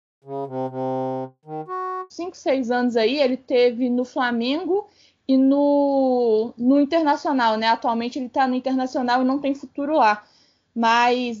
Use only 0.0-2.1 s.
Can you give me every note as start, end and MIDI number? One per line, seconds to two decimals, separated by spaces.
0.24 0.44 49
0.47 0.66 48
0.69 1.24 48
1.45 1.61 51
1.68 2.01 66